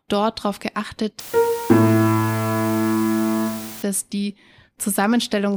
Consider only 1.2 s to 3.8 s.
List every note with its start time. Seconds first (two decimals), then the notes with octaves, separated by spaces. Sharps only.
1.34 A#4
1.70 A2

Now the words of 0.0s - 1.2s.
dort darauf geachtet,